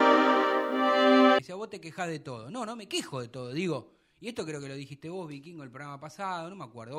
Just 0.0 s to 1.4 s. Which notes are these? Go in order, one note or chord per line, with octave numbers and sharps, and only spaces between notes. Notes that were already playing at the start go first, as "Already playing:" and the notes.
Already playing: C4 D#4 G4 A#4 D5
C4 G4 D5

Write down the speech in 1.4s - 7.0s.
decía, vos te quejas de todo. No, no me quejo de todo. Digo, y esto creo que lo dijiste vos, Vikingo, el programa pasado, no me acuerdo.